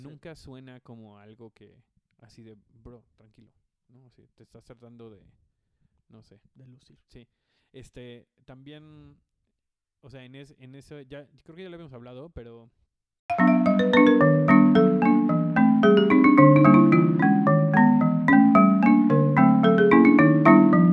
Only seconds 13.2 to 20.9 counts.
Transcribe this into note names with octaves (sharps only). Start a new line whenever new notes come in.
F5
F#3 B3 D4
E5
G3 D#5
B4
B3 D4 B4
A#4
D#3
G3 B3 D4
F#3 A4
A#3 D4
E3
A3 C4
G3 G#4
G4
C4 D#4
D4
D3 D4
D#4
G3 A#3 D4
E4
E3 F4
G#3 C#4
D#3
G#3 B3
E3
A3 C#4
G3
A#3 D4
D3 A#4
F#3 A3 C4
F#3 A4
G#4
A#3 C#4 E4
D4
D#3 D#4
G3 B3 D4 E4
F3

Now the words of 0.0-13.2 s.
nunca suena como algo que así de, bro, tranquilo, ¿no? Te estás tratando de, no sé, de lucir. este, también, o sea, en, es, en eso, ya, creo que ya lo habíamos hablado, pero,